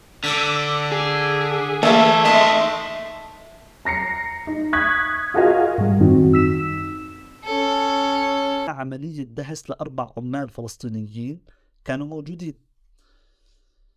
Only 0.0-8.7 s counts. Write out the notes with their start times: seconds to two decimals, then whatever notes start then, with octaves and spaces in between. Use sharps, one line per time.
0.24 D3 D6 E6 B6
0.92 G#4
1.83 E3 A3 A#3 E5
2.25 D#4 D#5 E5 A5 C6
3.85 A#5 A#6 C7 C#7
4.47 D#4
4.73 C#6 D#6 F#6 G#6 B6
5.34 F4 F#4 G#4 A#4 D#5 F5
5.78 G#2 G3
6.00 F#2 D#3 C4 D#4 F#4
6.33 E6 B6 E7
7.44 C#4 A4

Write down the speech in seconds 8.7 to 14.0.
عملية دهس لأربع عمال فلسطينيين كانوا موجودين.